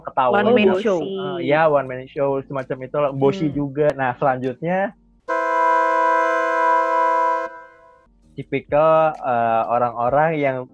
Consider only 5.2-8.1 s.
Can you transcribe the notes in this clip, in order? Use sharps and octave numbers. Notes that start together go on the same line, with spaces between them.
E4 B4 C5